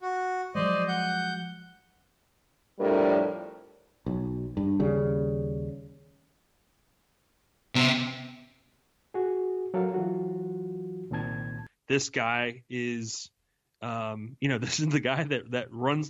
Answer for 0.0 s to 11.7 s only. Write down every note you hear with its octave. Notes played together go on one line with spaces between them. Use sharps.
F#4
F3 F#3 G#3 C5 D5 D#5
F#5 G6
F2 A2 G3 D4 A4 A#4
B1
G2
D#2 C#3 G3
C3 B3
F#4 G#4
F#3 A4 A#4 F5
E3 F#3 F4 F#4
C2 A#2 D#3 C4 A5 G#6